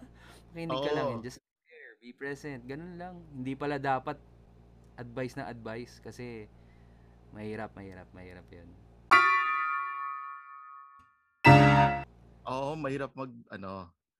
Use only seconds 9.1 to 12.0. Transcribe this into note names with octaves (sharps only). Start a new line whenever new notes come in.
C#6 D#6 F6 A6 B6 D7
C#2 C#3 D4 A#5 B6 E7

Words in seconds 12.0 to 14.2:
Oo, mahirap mag ano,